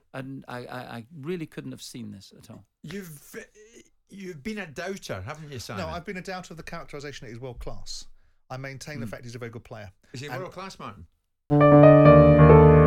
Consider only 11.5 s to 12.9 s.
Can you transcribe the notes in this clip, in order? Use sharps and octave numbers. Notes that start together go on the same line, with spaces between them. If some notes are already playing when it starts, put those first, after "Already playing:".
Already playing: D3
D5
D3
D#5
D#2 D5
D#2
A4